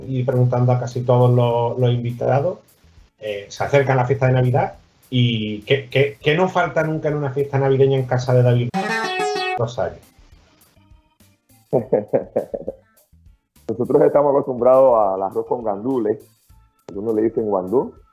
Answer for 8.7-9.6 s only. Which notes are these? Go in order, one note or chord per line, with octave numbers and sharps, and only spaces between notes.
F#3
G#3
A3
F#4
G#4
F#4